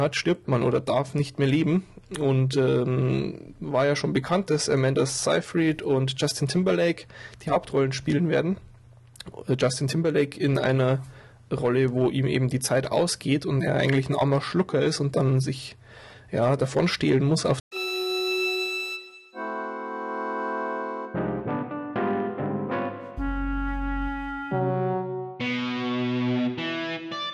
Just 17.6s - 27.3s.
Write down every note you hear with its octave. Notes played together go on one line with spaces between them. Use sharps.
F#4 E6
A3 C4 E4 F#4 C5 F#5
C2 F3 G#3 D4 D#4 G4
A2 D3 B3 D4
D4
G#2 G3 G#3 B3 F4 G4
G#2 D3 G3 C4
B3 C4 F4 B4 C#5
F#1 C#4
C3 F#3
B2
E3
D5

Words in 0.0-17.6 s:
hat, stirbt man oder darf nicht mehr leben. Und ähm, war ja schon bekannt, dass Amanda Seyfried und Justin Timberlake die Hauptrollen spielen werden. Äh, Justin Timberlake in einer Rolle, wo ihm eben die Zeit ausgeht und er eigentlich ein armer Schlucker ist und dann sich ja davon stehlen muss, auf